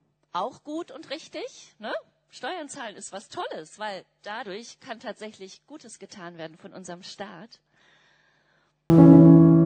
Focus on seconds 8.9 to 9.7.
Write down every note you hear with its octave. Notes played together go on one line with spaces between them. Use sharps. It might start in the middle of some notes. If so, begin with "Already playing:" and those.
Already playing: E3
C#4
C#4